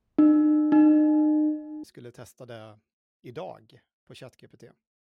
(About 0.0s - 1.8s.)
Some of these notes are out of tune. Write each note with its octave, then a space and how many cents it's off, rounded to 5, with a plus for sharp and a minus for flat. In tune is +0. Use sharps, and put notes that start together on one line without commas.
D#4 -45
D#4 -35